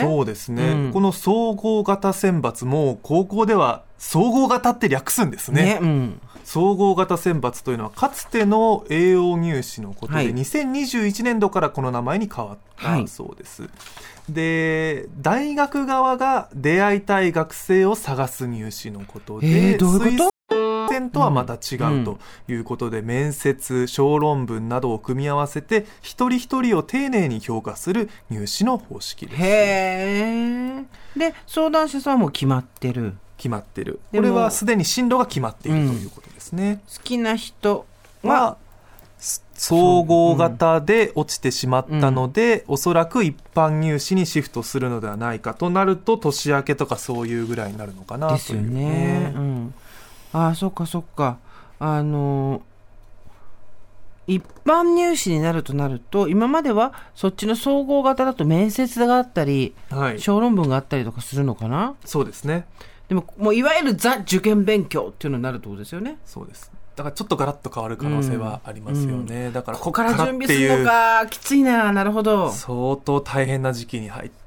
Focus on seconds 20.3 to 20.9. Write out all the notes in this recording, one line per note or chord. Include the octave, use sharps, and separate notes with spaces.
A3 A4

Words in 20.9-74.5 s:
推薦とはまた違うんうということで、面接小論文などを組み合わせて一人一人を丁寧に評価する入試の方式です。へえ。で、相談者さんはもう決まってる？決まってる。これはすでに進路が決まっているということですね、好きな人はは、総合型で落ちてしまったので、おそらく一般入試にシフトするのではないかとなると年明けとかそういうぐらいになるのかなですよね。うん。ああ、そっかそっか。あの、一般入試になるとなると、今まではそっちの総合型だと面接があったり、はい。小論文があったりとかするのかな？そうですねでも、もういわゆるザ受験勉強っていうのになるってことですよね。そうです。だからちょっとガラッと変わる可能性はありますよね、だからここから準備するのか、きついな、なるほど。相当大変な時期に入っ